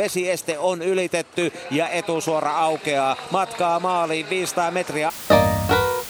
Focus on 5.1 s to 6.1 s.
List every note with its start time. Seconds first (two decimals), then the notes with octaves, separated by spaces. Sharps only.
5.30 A1 E2 G2 A#3 D5 D#5
5.69 F#4 A#4 B4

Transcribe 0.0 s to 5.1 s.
Vesieste on ylitetty ja etusuora aukeaa. Matkaa maaliin 500 metriä.